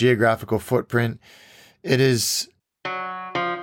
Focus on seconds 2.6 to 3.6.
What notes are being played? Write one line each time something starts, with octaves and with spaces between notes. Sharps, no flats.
F#3
F3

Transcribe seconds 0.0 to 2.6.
geographical footprint. It is.